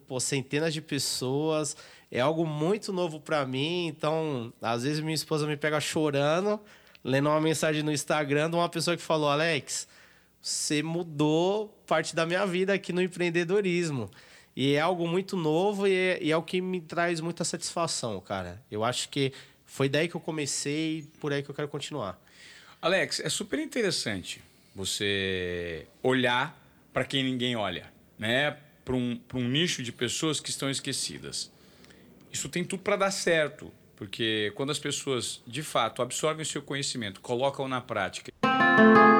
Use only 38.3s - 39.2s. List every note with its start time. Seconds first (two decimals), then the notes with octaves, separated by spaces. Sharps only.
38.43 C4
38.60 F4
38.77 A3
38.95 G#4